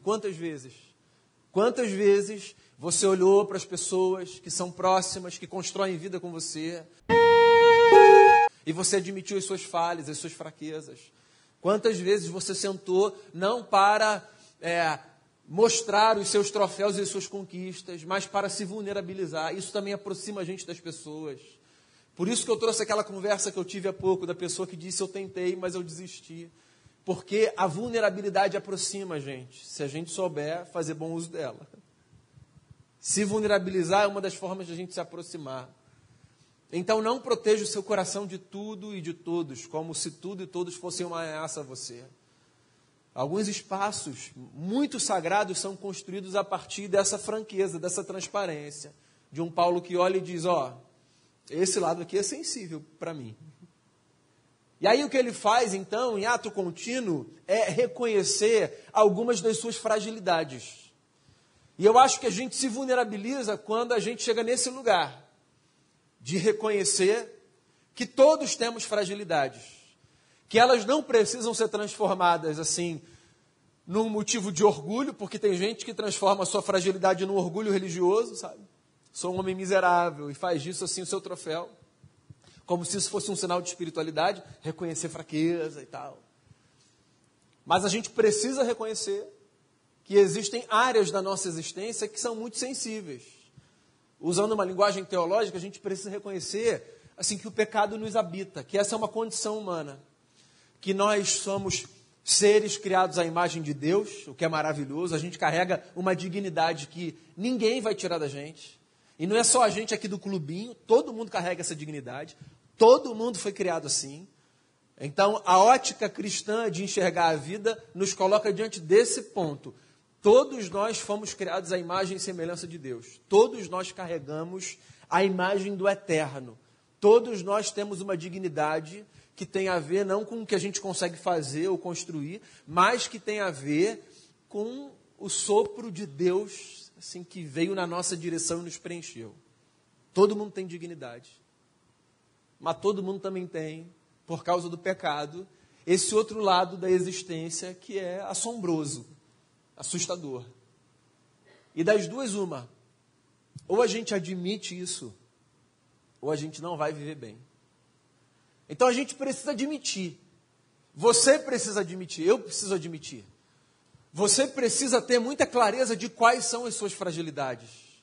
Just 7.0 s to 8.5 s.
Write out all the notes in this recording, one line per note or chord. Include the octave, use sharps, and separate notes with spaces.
A#4
G4 A4 G#5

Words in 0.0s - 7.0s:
Quantas vezes? Quantas vezes você olhou para as pessoas que são próximas, que constroem vida com você,